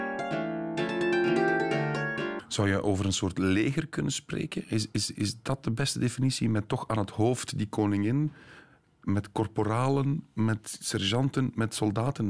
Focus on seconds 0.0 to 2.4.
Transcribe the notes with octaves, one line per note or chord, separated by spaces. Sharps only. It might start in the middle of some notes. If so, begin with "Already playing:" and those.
Already playing: G3 A#3 C#4 G4 C#5
F5
E3 A3 D4
F3 A3 C#4 E4 A5
A5
A5
G5
E3 A#3 C#4
G4
A4
A4
D3 A3 D4 A#4
C#5
G3 D4 F4 C#5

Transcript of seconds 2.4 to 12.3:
Zou je over een soort leger kunnen spreken? Is, is, is dat de beste definitie met toch aan het hoofd die koningin? Met korporalen, met sergeanten, met soldaten?